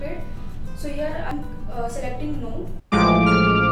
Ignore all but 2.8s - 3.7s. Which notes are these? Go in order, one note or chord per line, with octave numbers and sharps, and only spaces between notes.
A1 A2 F3 G#3 D6
F6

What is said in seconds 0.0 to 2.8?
paid? So here I am uh, selecting no.